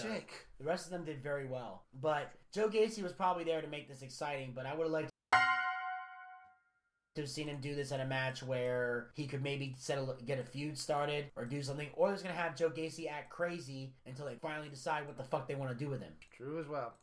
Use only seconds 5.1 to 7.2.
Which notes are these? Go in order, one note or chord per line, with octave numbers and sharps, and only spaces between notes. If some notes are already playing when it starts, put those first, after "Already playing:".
F#5 C6 F6 A#6 C7